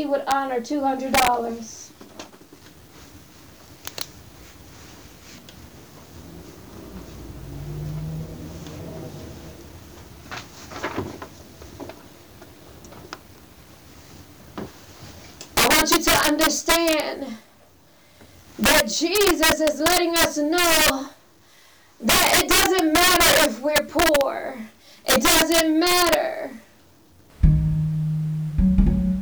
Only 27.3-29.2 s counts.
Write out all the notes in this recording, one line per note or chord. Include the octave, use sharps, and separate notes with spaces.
D#3
F#3
G#3
F#3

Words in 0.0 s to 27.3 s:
would honor $200. I want you to understand that Jesus is letting us know that it doesn't matter if we're poor. It doesn't matter.